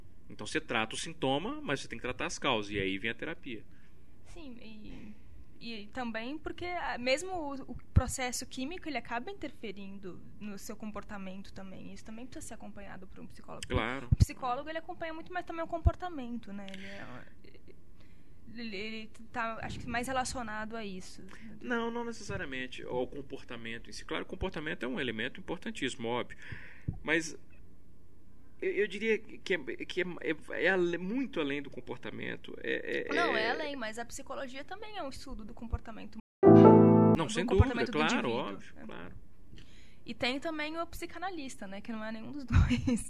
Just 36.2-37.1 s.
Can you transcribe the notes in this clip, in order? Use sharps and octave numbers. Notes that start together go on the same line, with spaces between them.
A2 E3 B3 G4
A4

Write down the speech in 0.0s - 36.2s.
Então você trata o sintoma, mas você tem que tratar as causas, e aí vem a terapia. Sim, e, e também porque ah, mesmo o, o processo químico ele acaba interferindo no seu comportamento também. Isso também precisa ser acompanhado por um psicólogo. Claro. O psicólogo ele acompanha muito mais também o comportamento, né? Ele é, ele, ele tá, acho que mais relacionado a isso. Não, não necessariamente ao comportamento em si. Claro, o comportamento é um elemento importantíssimo, óbvio. Mas eu, eu diria que, é, que é, é- é muito além do comportamento. É, é- Não, é é- além, mas a psicologia também é um estudo do comportamento